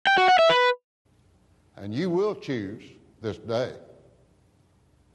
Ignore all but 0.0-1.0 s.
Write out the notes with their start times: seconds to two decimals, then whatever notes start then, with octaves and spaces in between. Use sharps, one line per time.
0.07 G5
0.18 F#4
0.28 F#5
0.39 E5
0.49 B4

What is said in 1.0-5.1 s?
And you will choose this day.